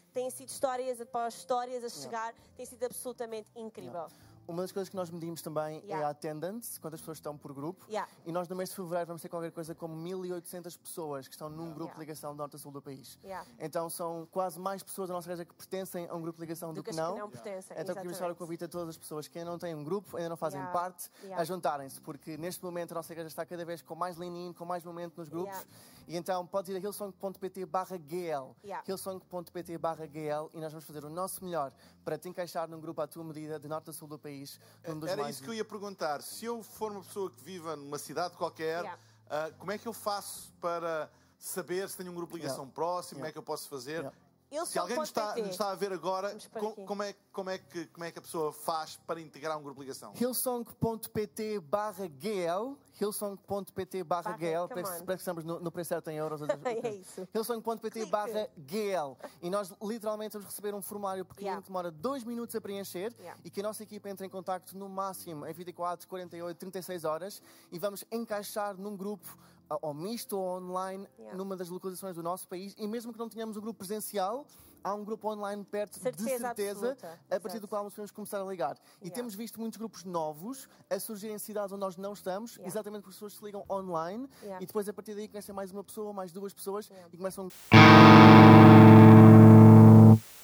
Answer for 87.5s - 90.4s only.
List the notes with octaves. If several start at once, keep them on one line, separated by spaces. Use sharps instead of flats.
A2 D#3